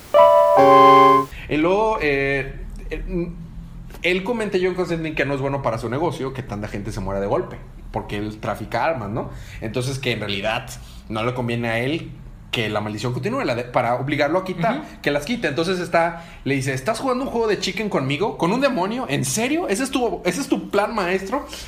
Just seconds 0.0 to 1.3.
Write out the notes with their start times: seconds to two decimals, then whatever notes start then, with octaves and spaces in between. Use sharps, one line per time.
0.14 D5 E5 B5
0.57 C#3 G4 C#5 G5 C6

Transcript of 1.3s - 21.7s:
Y luego, eh, eh, él comenta John Constantine que no es bueno para su negocio que tanta gente se muera de golpe. Porque él trafica armas, ¿no? Entonces que en realidad no le conviene a él que la maldición continúe, la de- para obligarlo a quitar, que las quite. Entonces está, le dice, ¿estás jugando un juego de chicken conmigo? ¿Con un demonio? ¿En serio? ¿Ese es tu, ese es tu plan maestro?